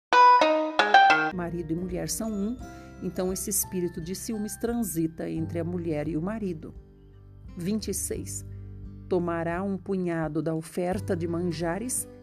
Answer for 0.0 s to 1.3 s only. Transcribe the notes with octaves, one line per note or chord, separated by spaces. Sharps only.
B4
D#4
G#3
G5
D#3